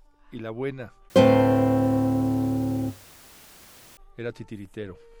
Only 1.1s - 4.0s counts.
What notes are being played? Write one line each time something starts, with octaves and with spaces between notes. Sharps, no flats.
D2 A2 C4 B4 C5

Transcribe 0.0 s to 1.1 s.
y la buena